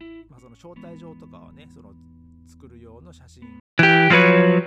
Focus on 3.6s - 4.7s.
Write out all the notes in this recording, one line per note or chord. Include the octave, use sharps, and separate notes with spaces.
E3 G4
F3 F#3 G#3 B4 C#5